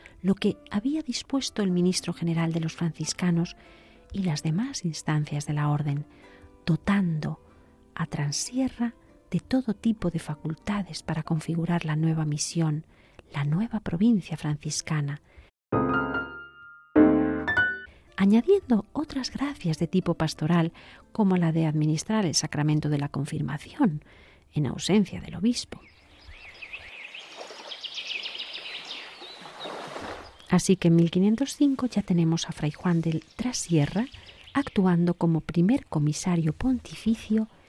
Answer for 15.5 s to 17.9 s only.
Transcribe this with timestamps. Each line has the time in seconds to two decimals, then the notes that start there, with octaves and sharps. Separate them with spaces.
15.72 C#2 C#3 A3 C4 D#6
15.89 D#6
15.94 F6
16.14 F6
16.96 D#2 D#3 A3 C4
17.48 A6
17.57 F#6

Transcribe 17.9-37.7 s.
añadiendo otras gracias de tipo pastoral como la de administrar el sacramento de la confirmación en ausencia del obispo. Así que en 1505 ya tenemos a Fray Juan del Trasierra actuando como primer comisario pontificio